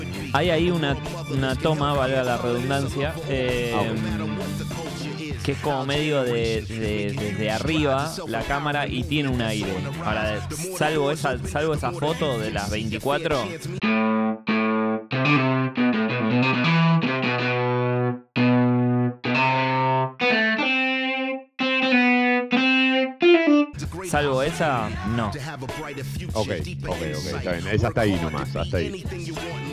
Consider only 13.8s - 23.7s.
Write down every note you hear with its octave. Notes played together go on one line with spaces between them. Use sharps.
A2
A2
C3
D3
C3
B2
A2
B2
A2
B2
C3
B2
E3
B2
C3
B2
B2
B2
B2
C3
B3
A3
D4
C4
C4
C4
B3
B3
C4
F4
E4
D4